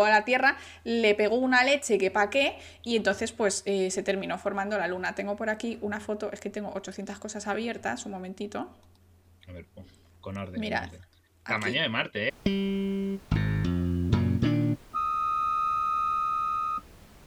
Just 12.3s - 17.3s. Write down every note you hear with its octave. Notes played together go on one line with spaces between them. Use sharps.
G3
G#1 G#2
F2
F#2 A#2 C#3
A#2 D#3 B3 D4
D#6 E6